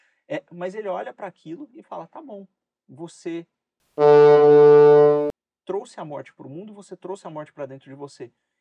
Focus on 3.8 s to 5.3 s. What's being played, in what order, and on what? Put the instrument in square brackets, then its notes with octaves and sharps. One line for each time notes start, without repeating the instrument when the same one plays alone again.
[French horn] D3
D3